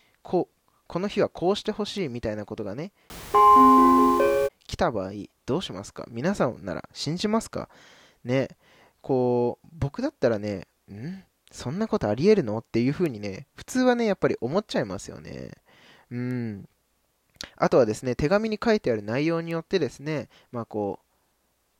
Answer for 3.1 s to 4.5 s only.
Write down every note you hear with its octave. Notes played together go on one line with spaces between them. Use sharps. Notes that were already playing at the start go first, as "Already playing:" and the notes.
G#4 G#5 C6
C4
F4
G#4
G#4 C#5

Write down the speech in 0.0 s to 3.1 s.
こう、この日はこうしてほしいみたいなことがね、